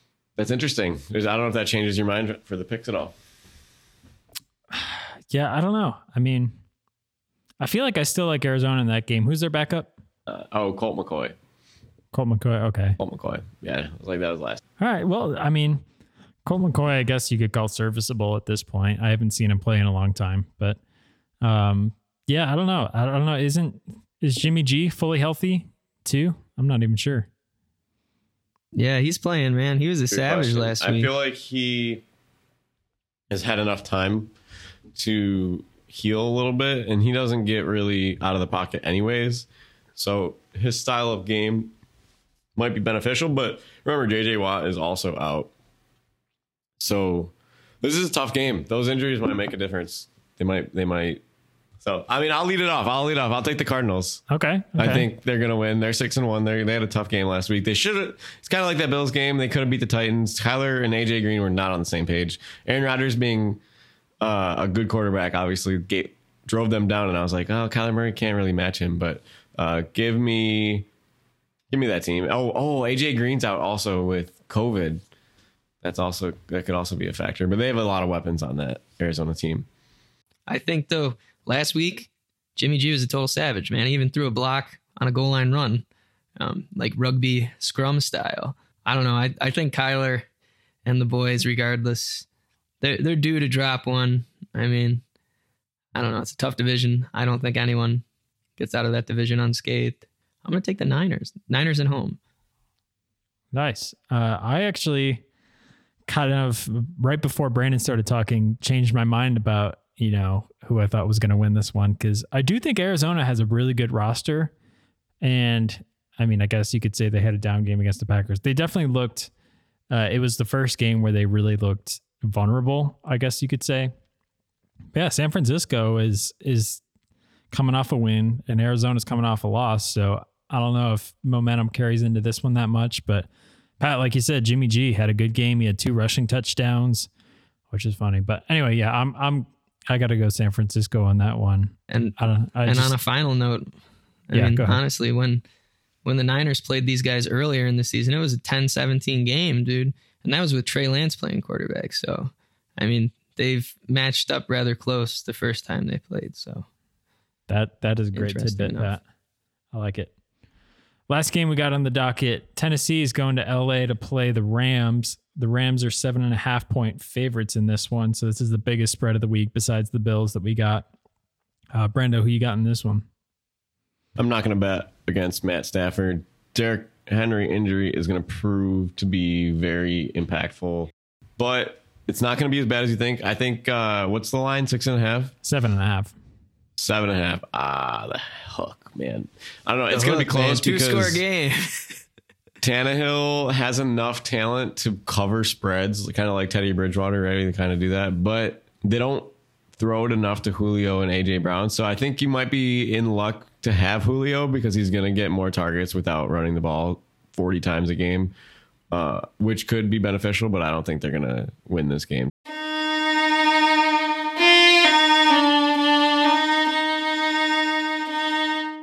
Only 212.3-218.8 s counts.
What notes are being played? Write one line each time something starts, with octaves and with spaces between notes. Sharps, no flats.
D#4
F4
D#4
D4
D4
D#4
D#4
D#4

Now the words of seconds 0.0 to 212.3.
That's interesting. I don't know if that changes your mind for the picks at all. Yeah, I don't know. I mean, I feel like I still like Arizona in that game. Who's their backup? Uh, oh, Colt McCoy. Colt McCoy. Okay. Colt McCoy. Yeah, it was like that was last. All right. Well, I mean, Colt McCoy, I guess you could call serviceable at this point. I haven't seen him play in a long time, but um, yeah, I don't know. I don't know. Isn't is Jimmy G fully healthy too? I'm not even sure. yeah, he's playing, man. He was a Good savage question. last I week. I feel like he has had enough time to heal a little bit, and he doesn't get really out of the pocket anyways. So his style of game might be beneficial. But remember, JJ Watt is also out. So this is a tough game. Those injuries might make a difference. They might. They might. So I mean, I'll lead it off. I'll lead off. I'll take the Cardinals. Okay. I think they're going to win. They're six and one. They they had a tough game last week. They should have. It's kind of like that Bills game. They could have beat the Titans. Kyler and AJ Green were not on the same page. Aaron Rodgers being uh, a good quarterback, obviously ga- drove them down. And I was like, oh, Kyler Murray can't really match him. But uh, give me, give me that team. Oh, oh, AJ Green's out also with COVID. That's also that could also be a factor. But they have a lot of weapons on that Arizona team. I think though, last week Jimmy G was a total savage, man. He even threw a block on a goal line run, um, like rugby scrum style. I don't know. I, I think Kyler and the boys, regardless, they're they're due to drop one. I mean, I don't know. It's a tough division. I don't think anyone gets out of that division unscathed. I'm gonna take the Niners. Niners at home. Nice. Uh, I actually kind of right before Brandon started talking, changed my mind about you know who I thought was going to win this one because I do think Arizona has a really good roster, and I mean I guess you could say they had a down game against the Packers. They definitely looked. Uh, it was the first game where they really looked vulnerable. I guess you could say. But yeah, San Francisco is is coming off a win, and Arizona's coming off a loss. So I don't know if momentum carries into this one that much, but Pat, like you said, Jimmy G had a good game. He had two rushing touchdowns, which is funny. But anyway, yeah, I'm I'm I got to go San Francisco on that one. And I don't. I and just, on a final note, I Yeah, mean, honestly, when when the Niners played these guys earlier in the season, it was a 10-17 game, dude. And that was with Trey Lance playing quarterback. So, I mean, they've matched up rather close the first time they played. So, that that is great tidbit. enough. Pat, I like it. Last game we got on the docket: Tennessee is going to LA to play the Rams. The Rams are seven and a half point favorites in this one. So this is the biggest spread of the week besides the Bills that we got. Uh, Brendo, who you got in this one? I'm not going to bet against Matt Stafford. Derrick Henry injury is going to prove to be very impactful, but it's not going to be as bad as you think. I think uh, what's the line? Six and a half, Seven and a half. Seven and a half. Ah, the hook, man. I don't know. It's going to be close Two score game. Tannehill has enough talent to cover spreads, kind of like Teddy Bridgewater, right? They kind of do that, but they don't throw it enough to Julio and AJ Brown. So I think you might be in luck to have Julio because he's going to get more targets without running the ball 40 times a game, uh, which could be beneficial, but I don't think they're going to win this game